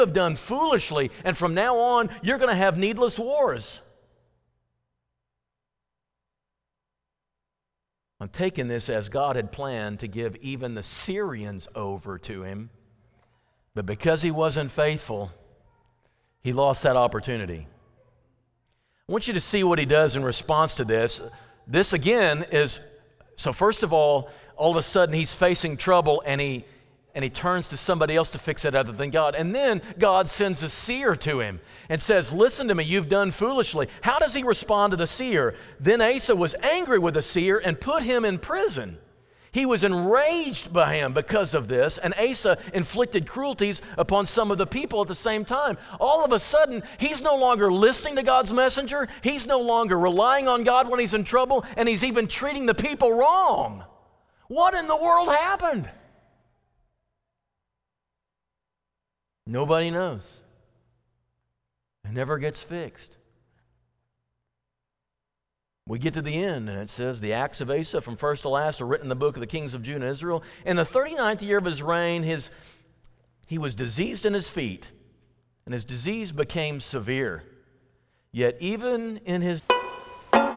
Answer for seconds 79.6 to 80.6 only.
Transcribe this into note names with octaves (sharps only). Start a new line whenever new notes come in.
B4
A#3 C#4 A5